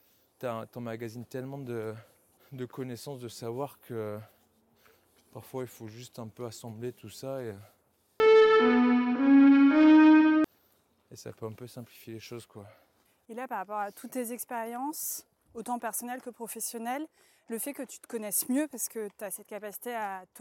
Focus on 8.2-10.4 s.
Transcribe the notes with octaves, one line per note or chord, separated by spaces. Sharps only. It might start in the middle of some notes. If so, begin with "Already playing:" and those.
Already playing: A4
B3
C#4
D#4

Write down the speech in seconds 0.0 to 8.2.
tu emmagasines tellement de, connaissances, de savoir que parfois il faut juste un peu assembler tout ça et,